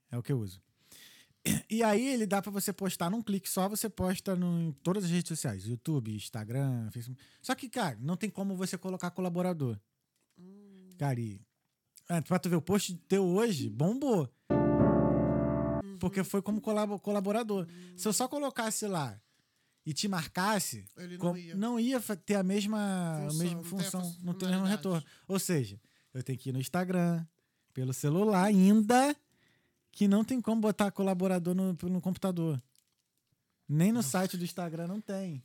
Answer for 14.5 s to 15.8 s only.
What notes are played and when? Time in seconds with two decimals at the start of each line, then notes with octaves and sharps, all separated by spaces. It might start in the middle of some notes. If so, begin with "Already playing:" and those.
Already playing: D2 C3 F3 G#3 D4
14.78 D2 C3 F3 G#3 C#4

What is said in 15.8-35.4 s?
Porque foi como colabo- colaborador. Se eu só colocasse lá e te marcasse, Ele não com- ia. não ia ter a mesma Função, a mesma não tem a função, não tem o mesmo funcionalidade. retorno. Ou seja, eu tenho que ir no Instagram, pelo celular ainda, que não tem como botar colaborador no, no computador. Nem no site do Instagram não tem.